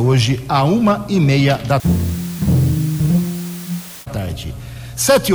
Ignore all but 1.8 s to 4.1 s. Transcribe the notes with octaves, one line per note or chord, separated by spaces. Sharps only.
F2 C#3 F3
F3
F2 C3 D#3
D#3
F3